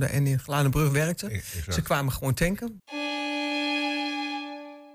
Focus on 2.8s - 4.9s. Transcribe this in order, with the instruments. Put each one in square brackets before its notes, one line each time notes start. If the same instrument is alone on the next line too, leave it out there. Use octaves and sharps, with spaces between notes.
[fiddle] D4 G#5